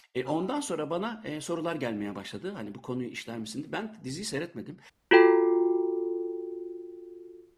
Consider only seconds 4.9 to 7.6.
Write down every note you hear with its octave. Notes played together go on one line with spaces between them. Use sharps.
F4 F#4 A4 G5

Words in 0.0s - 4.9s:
E, ondan sonra bana e, sorular gelmeye başladı. Hani bu konuyu işler misin? Ben diziyi seyretmedim.